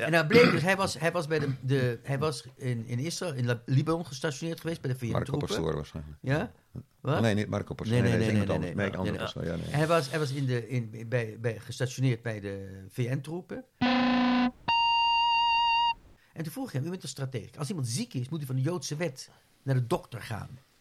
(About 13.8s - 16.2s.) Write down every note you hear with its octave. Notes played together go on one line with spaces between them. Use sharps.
B3 C5
A#5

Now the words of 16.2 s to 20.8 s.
En toen vroeg ik hem, u bent een stratege. Als iemand ziek is, moet hij van de Joodse wet naar de dokter gaan.